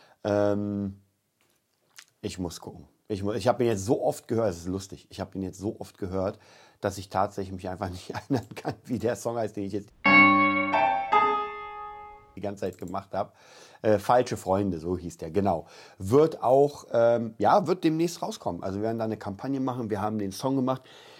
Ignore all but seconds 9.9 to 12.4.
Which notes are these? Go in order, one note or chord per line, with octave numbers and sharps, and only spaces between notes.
G2 C#5
E5 G5 A5
G#4 A5 D#6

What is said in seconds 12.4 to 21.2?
die ganze Zeit gemacht habe. Äh, Falsche Freunde, so hieß der, genau. Wird auch, ähm, ja, wird demnächst rauskommen. Also wir werden da eine Kampagne machen, wir haben den Song gemacht.